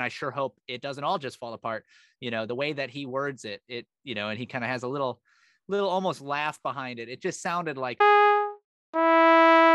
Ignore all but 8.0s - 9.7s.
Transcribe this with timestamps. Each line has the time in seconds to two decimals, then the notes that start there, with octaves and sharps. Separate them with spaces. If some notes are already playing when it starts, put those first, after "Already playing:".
Already playing: G#4
8.96 E4